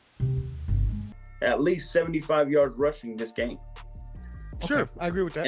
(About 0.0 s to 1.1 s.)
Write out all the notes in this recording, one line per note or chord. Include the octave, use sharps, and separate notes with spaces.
C3 A3
D#2
G1 C3
G#3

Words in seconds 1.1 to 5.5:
at least 75 yards rushing this game. Sure, I agree with that.